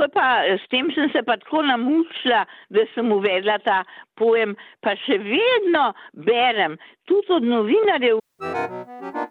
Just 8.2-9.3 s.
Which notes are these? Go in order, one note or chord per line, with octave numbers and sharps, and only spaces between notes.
F2 E3 G4 E6
G2 C3 F4 A#4 F#5 G#5
B2 F#3
B3
F#3 C#4 G4
A#3 B3 D4 D#4 F4